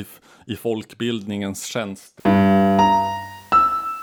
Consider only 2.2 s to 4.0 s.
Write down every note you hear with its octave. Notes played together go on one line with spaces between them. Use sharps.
G2
A#5
E6